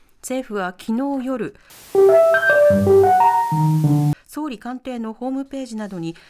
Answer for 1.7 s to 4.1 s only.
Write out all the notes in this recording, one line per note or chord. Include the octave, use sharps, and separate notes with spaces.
G4
E5
G6
D5
G2
G4
F#5
A#5
D#3
D3